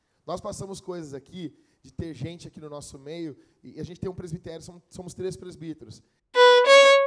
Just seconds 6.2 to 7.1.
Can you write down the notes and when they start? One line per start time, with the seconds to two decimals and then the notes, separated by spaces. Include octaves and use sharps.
6.36 B4
6.67 C#5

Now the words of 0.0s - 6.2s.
Nós passamos coisas aqui de ter gente aqui no nosso meio, e a gente tem um presbitério, somos, somos três presbíteros.